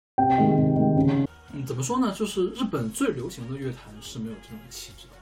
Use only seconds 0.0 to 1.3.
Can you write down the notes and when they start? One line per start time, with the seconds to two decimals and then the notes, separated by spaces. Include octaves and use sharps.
0.18 C3 G5
0.38 D#3 G#3
0.57 C3
0.76 D#3 G#3
0.96 C#3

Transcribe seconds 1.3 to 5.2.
嗯，怎么说呢？就是日本最流行的乐坛是没有这种气质的。